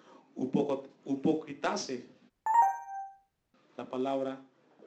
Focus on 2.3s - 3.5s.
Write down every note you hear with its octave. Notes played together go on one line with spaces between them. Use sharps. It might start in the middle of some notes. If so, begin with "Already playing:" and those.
A5
A#5
G5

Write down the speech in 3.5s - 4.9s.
la palabra